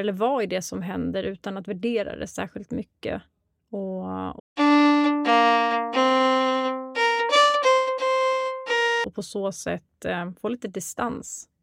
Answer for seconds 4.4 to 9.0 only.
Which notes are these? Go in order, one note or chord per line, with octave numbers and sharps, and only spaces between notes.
D4
A#3
C4
A#4
D5
C5
C5
A#4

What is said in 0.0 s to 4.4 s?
eller vara i det som händer utan att värdera det särskilt mycket. Och,